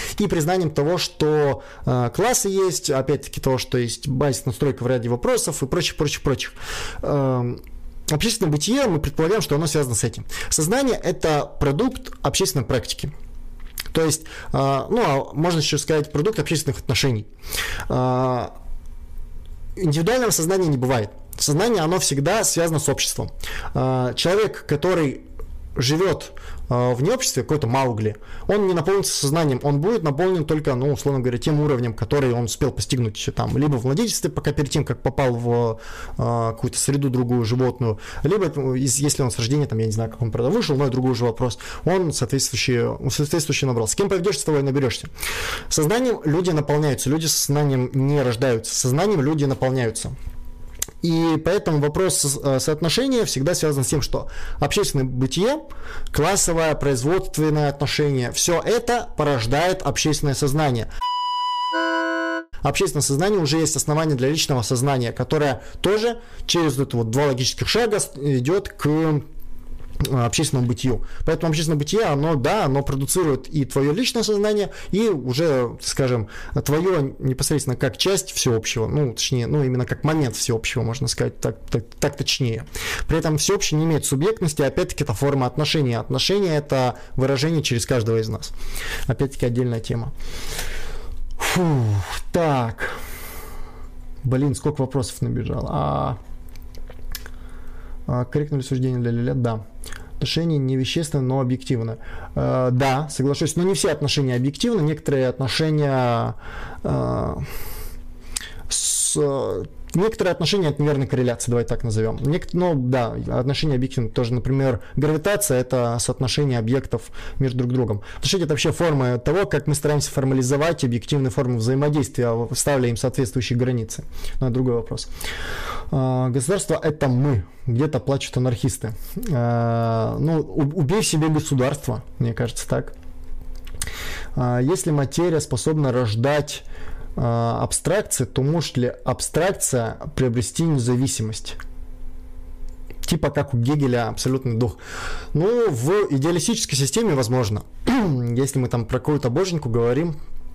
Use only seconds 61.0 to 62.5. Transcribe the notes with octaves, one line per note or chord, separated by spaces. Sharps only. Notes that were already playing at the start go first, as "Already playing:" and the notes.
B5
E4 C5 F#6